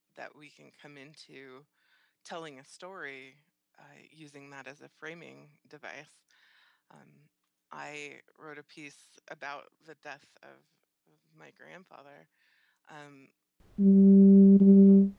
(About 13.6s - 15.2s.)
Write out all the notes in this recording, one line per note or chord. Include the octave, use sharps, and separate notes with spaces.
G3
G3